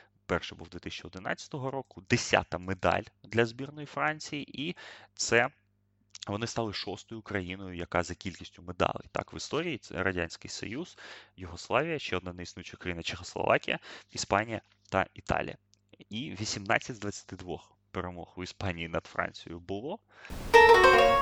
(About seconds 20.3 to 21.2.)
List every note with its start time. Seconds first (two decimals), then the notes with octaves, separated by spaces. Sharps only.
20.54 A4 A#4
20.69 A#4
20.74 F#4
20.84 C5
20.93 A#3
20.98 C#5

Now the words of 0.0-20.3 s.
Перший був 2011 року, десята медаль для збірної Франції, і це. Вони стали шостою країною, яка за кількістю медалей. Так, в історії це Радянський Союз, Югославія, ще одна неіснуюча країна Чехословакія, Іспанія та Італія. І 18 з 22 перемог у Іспанії над Францією було.